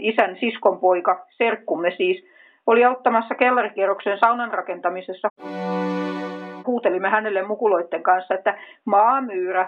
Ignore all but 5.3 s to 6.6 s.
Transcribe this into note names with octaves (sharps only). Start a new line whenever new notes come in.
F#3 D4 F#4 B4